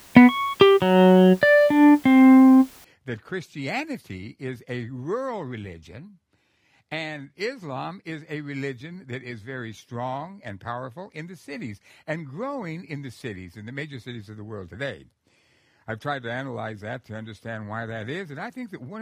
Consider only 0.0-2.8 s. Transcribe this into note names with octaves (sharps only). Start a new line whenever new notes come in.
B3
C#6
G4
F#3
D5
D4
C4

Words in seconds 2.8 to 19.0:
that Christianity is a rural religion and Islam is a religion that is very strong and powerful in the cities and growing in the cities, in the major cities of the world today. I've tried to analyze that to understand why that is, and I think that one